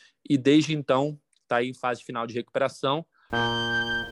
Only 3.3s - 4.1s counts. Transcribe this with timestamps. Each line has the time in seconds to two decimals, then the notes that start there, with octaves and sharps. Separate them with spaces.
3.33 A#2 G6